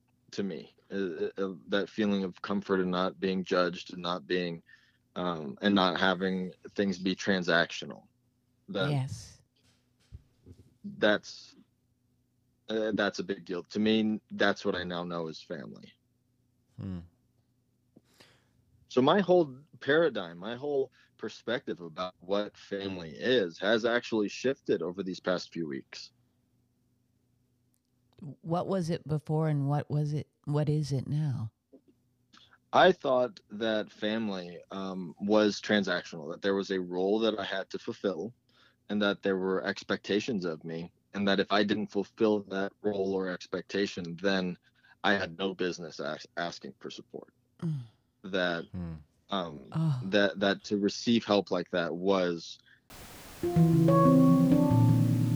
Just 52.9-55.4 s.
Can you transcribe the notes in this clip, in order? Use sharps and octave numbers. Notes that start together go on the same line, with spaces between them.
F4
E3
C#3
C#5
C4
F3
D4
A#2
D#3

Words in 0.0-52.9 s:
to me. Uh, uh, that feeling of comfort and not being judged and not being um, and not having things be transactional. That yes. that's uh, that's a big deal to me. That's what I now know is family. Hmm. So my whole paradigm, my whole perspective about what family is has actually shifted over these past few weeks. What was it before, and what was it? What is it now? I thought that family um, was transactional, that there was a role that I had to fulfill, and that there were expectations of me, and that if I didn't fulfill that role or expectation, then I had no business as- asking for support. Mm. That Hmm. um, Oh, that that to receive help like that was